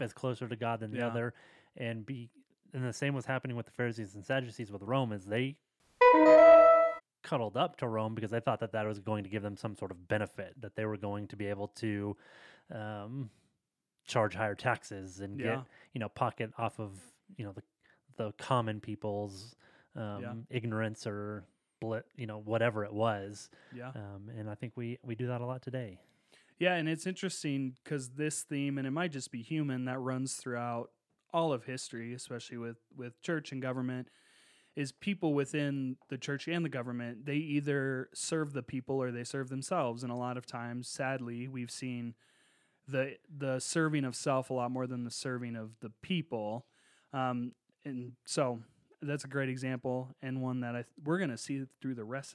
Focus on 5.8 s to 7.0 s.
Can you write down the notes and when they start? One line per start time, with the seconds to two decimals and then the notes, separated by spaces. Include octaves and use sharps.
6.02 B4
6.14 D#4
6.26 D#5
6.38 E5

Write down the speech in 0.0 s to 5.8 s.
is closer to God than the Yeah. other, and be and the same was happening with the Pharisees and Sadducees with Rome, is they